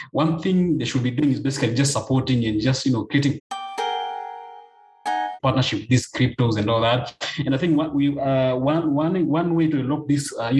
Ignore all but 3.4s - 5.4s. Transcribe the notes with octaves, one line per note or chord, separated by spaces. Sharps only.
G5 D6
G#4 A#4 F#5 G5
D#4 F#5 G#5